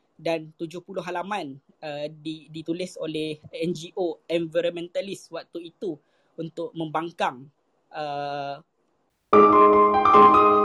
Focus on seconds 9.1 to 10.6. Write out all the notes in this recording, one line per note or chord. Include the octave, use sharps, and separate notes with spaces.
G#3 D#4 G#4 D6
C6
C6
G5
D6
G#3 D#4 G#4 C6
D#6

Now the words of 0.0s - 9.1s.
dan 70 halaman uh, di, ditulis oleh NGO environmentalist waktu itu untuk membangkang uh,